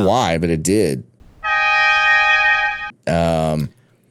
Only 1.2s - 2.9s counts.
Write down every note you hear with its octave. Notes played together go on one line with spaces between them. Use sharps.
D#5 G5 G#5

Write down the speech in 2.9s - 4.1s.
Um,